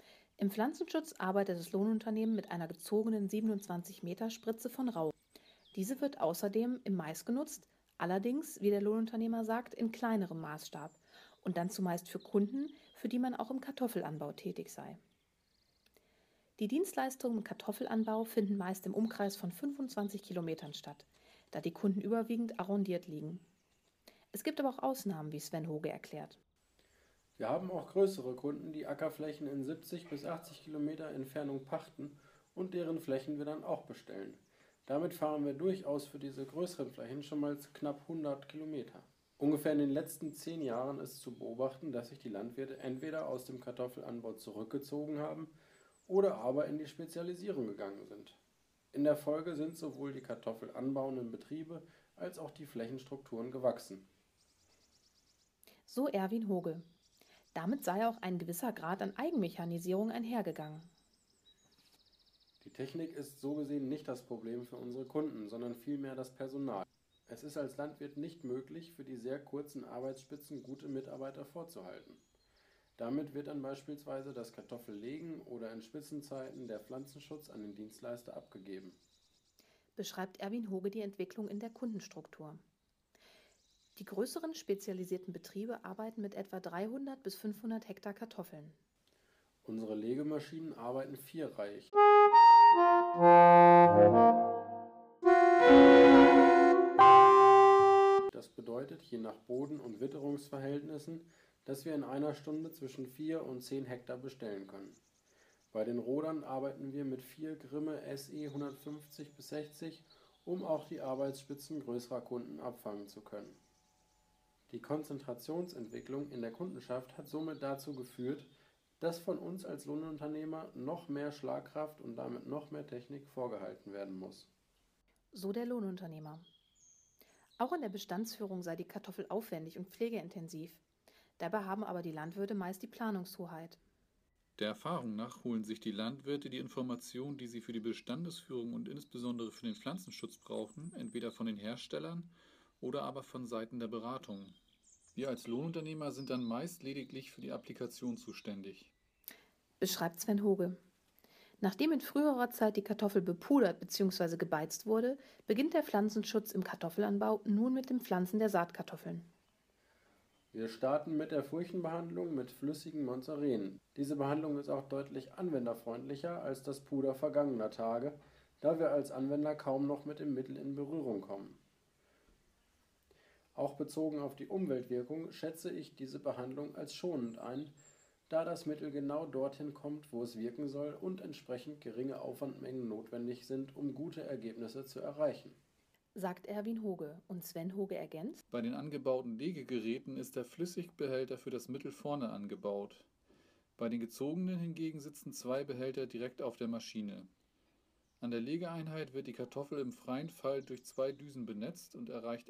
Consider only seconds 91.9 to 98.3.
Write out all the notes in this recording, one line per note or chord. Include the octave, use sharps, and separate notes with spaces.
G#4
A#5
F4
F3
G#2
A#3
F4 F#4
C#4 B4
G4 G5 C6